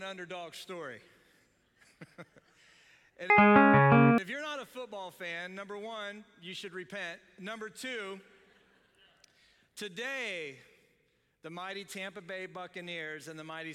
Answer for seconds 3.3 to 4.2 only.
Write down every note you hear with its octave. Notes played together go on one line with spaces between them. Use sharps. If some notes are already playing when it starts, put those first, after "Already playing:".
Already playing: G#4
G#3
C#4
C#3
A#3